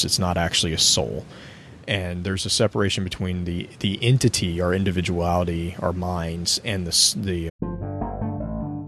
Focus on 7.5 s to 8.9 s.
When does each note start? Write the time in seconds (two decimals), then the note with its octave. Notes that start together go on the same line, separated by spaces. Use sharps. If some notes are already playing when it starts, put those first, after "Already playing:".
7.62 G1 F3
7.81 G2 D3
8.00 G1 A#3
8.21 G2 A3
8.24 D3
8.40 A1
8.60 G2 D3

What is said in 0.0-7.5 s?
It's not actually a soul and there's a separation between the the entity, our individuality, our minds, and the the